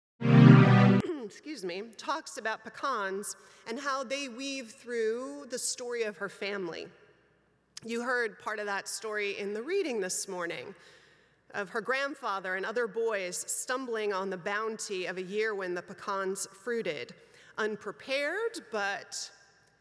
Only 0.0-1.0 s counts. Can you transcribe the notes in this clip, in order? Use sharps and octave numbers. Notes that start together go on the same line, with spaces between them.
C3 D#3 G3 A#3
B2 G3 B3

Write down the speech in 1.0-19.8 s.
excuse me, talks about pecans and how they weave through the story of her family. You heard part of that story in the reading this morning of her grandfather and other boys stumbling on the bounty of a year when the pecans fruited, unprepared, but